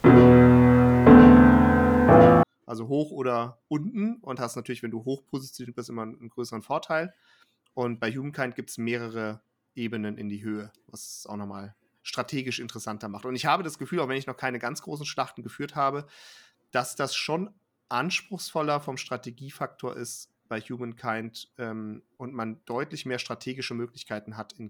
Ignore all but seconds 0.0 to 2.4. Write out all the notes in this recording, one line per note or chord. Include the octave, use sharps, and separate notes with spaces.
E2 B2 B3
E2 D3 A3 C4
A1 A2 E3 B3 F4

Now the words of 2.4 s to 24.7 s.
also hoch oder unten und hast natürlich, wenn du hoch positioniert bist, immer einen, größeren Vorteil. Und bei Humankind gibt es mehrere Ebenen in die Höhe, was auch nochmal strategisch interessanter macht. Und ich habe das Gefühl, auch wenn ich noch keine ganz großen Schlachten geführt habe, dass das schon anspruchsvoller vom Strategiefaktor ist bei Humankind ähm, und man deutlich mehr strategische Möglichkeiten hat in